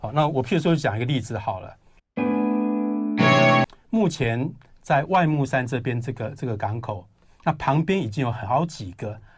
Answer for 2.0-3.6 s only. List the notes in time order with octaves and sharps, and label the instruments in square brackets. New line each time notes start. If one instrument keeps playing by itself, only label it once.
[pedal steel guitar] A3 D4 G#5 [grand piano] B3
[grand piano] G#2 E3 [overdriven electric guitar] C3 [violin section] C#5